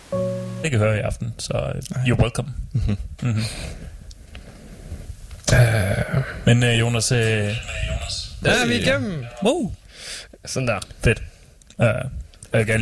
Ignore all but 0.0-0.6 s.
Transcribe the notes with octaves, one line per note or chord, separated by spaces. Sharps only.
A#2 F#3 C#5